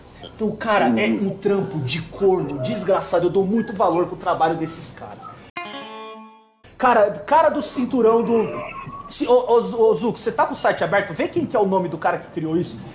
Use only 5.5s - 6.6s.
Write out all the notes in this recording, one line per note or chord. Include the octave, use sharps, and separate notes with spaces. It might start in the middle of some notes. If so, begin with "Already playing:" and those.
F4
G#3
C#4
A3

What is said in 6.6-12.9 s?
Cara, cara do cinturão do. Se, ô, ô, ô, Zuko, você tá com o site aberto? Vê quem que é o nome do cara que criou isso.